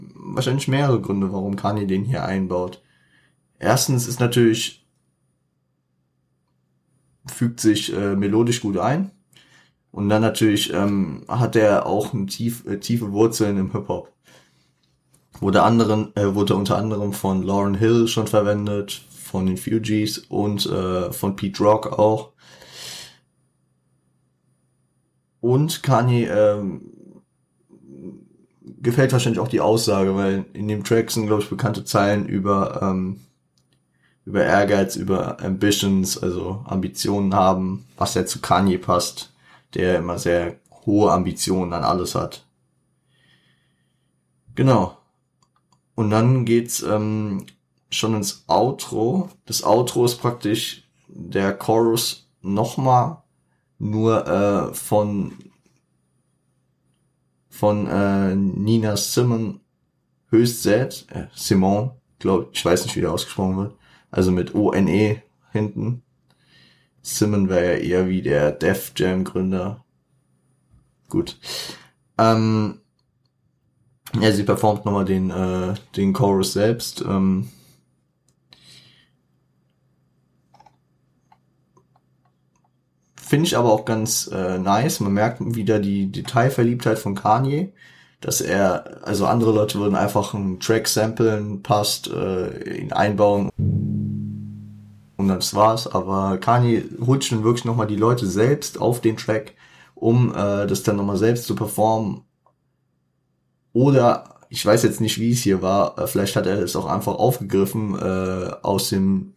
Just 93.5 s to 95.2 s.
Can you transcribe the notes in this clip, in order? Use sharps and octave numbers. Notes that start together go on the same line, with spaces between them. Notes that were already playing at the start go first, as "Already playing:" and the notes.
G#2 D3 F3 G#3